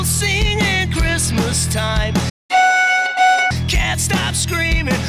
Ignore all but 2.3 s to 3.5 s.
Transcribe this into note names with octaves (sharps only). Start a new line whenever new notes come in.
F#5
F#5